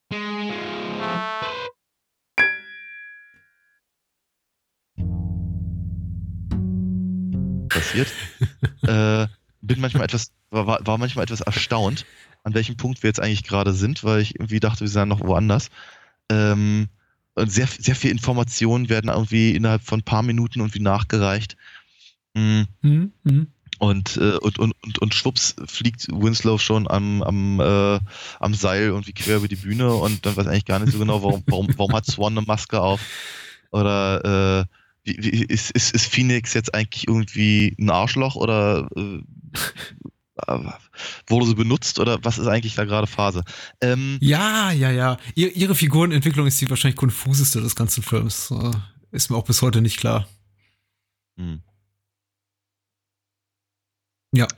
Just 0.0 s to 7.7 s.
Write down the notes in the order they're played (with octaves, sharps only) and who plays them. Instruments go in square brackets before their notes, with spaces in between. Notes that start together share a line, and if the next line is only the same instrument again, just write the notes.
[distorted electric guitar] G#3
F3 G#3
[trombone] A3
[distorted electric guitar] B4 C5
[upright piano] G#6 D7
[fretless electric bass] G#1 F2 D#3
[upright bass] G2 F#3
[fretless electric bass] F#1 C3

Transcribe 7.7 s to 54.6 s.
passiert. äh, bin manchmal etwas, war- war manchmal etwas erstaunt, an welchem Punkt wir jetzt eigentlich gerade sind, weil ich irgendwie dachte, wir sind noch woanders. Ähm, und sehr, sehr viel Informationen werden irgendwie innerhalb von ein paar Minuten irgendwie nachgereicht. Mm, Mhm. Mhm. Und, äh, und, und, und, und schwupps fliegt Winslow schon am, am, äh, am Seil irgendwie quer über die Bühne und dann weiß eigentlich gar nicht so genau, warum, warum, warum hat Swan eine Maske auf? Oder äh, wie, wie, ist, ist, ist Phoenix jetzt eigentlich irgendwie ein Arschloch oder äh, wurde sie benutzt oder was ist eigentlich da gerade Phase? Ähm, Ja, ja, ja. Ihr, ihre Figurenentwicklung ist die wahrscheinlich konfuseste des ganzen Films. Äh, Ist mir auch bis heute nicht klar. hm, Ja.